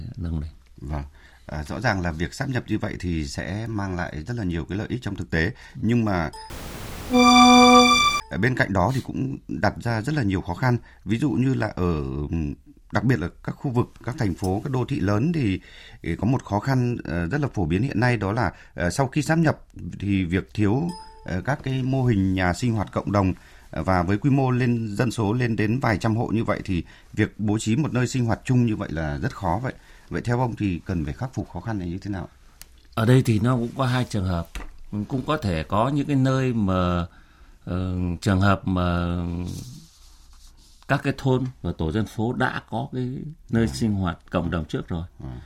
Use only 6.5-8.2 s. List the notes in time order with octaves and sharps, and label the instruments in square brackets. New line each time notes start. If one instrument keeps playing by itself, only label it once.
[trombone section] B3 [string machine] D6